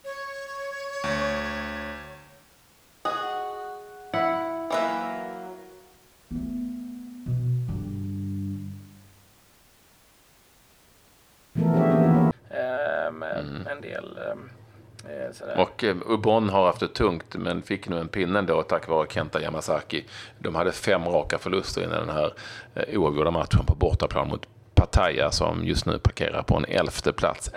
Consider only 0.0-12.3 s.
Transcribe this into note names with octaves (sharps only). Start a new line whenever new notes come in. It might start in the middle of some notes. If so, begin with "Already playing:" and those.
C#5
D2
F#4 G#4 D#5
E4 F#5
E3 F#3 A#3 A#4 E5
A3 B3
B2
G2 D3
E3 F3 A3 B3 A4 A#4
D4 G4 G#4 C#5 E5
E3 A#3 B3 C#4 E4
D#3 E3 F4 G#4 A#4
A#3 E4 C#5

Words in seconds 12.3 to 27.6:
eh, mm. en del eh, eh Sådär. Och eh, Ubon har haft det tungt men fick nu en pinne ändå tack vare Kenta Yamasaki. De hade fem raka förluster innan den här eh, oavgjorda matchen på bortaplan mot Pattaya som just nu parkerar på en elfte plats.